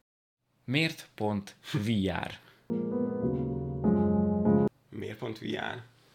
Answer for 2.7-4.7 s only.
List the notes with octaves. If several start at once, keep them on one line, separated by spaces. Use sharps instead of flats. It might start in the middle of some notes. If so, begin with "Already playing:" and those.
Already playing: A#2 F3 G#3 A#3
B3
B3
D#2 C#3 F#3
F#2 F3 G#3
C#3 F3 G#3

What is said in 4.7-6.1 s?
Miért pont VR?